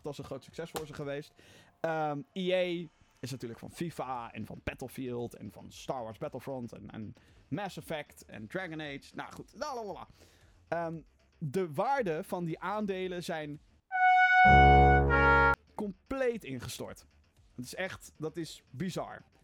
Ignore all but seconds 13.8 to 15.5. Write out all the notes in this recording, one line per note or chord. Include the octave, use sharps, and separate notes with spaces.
F#5
C#2
C#4 A#4